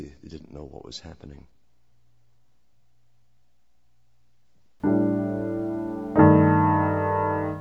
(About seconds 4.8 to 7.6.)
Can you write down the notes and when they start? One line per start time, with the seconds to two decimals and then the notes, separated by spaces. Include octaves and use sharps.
4.84 A2 G3 D4
6.16 G2 D#3 A3 D#4